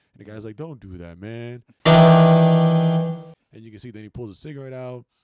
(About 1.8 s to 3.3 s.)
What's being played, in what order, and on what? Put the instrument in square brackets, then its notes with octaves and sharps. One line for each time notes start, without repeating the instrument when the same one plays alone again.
[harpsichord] D#3 E3 G3 D4